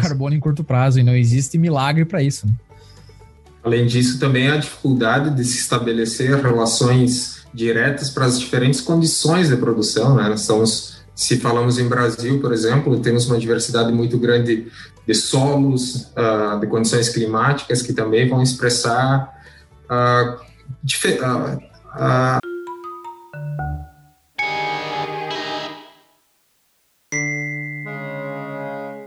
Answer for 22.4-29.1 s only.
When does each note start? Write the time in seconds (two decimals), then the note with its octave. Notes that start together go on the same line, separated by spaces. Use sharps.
22.43 F4
22.67 B5
22.84 D#6
23.05 A#5
23.34 D3
23.59 D2
24.39 D3 D#3 G4 G#4 G#5 C#7
25.31 E4 D#5
27.12 D3 B6 C7
27.85 C#3 G#3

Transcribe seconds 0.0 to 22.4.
carbono em curto prazo e não existe milagre para isso. Né? Além disso, também a dificuldade de se estabelecer relações diretas para as diferentes condições de produção. Né? Nós estamos, se falamos em Brasil, por exemplo, temos uma diversidade muito grande de solos, uh, de condições climáticas que também vão expressar uh,